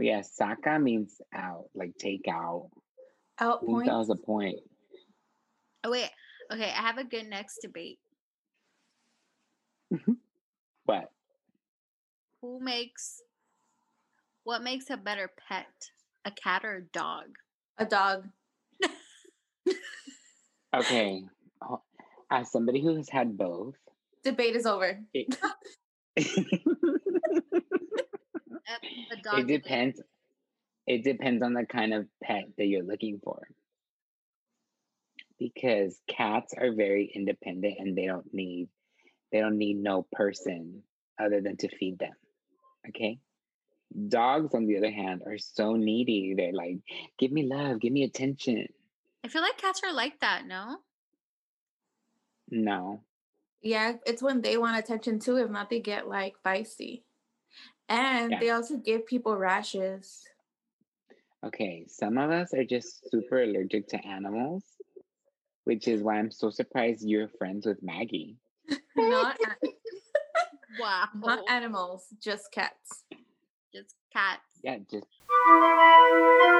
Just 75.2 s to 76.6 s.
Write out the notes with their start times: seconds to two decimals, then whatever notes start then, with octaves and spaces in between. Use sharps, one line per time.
75.29 B4 D6
75.44 E4 D6
75.60 E4 C6
75.75 E4 B5
75.92 B4
76.07 E4
76.22 B4
76.38 F4 C6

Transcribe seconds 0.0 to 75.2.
yeah, saca means out, like take out. Out Punta points. was a point. Oh wait. Okay, I have a good next debate. What? Who makes what makes a better pet? A cat or a dog? A dog. Okay. As somebody who has had both, Debate is over. it, A, a dog. it depends. It depends on the kind of pet that you're looking for. Because cats are very independent and they don't need they don't need no person other than to feed them. Okay? Dogs, on the other hand, are so needy. They're like, give me love, give me attention. I feel like cats are like that, no? No. Yeah, it's when they want attention too. If not, they get like feisty. And Yeah. they also give people rashes. Okay, some of us are just super allergic to animals, which is why I'm so surprised you're friends with Maggie. Not, Wow. not animals, just cats. Just cats. Yeah, just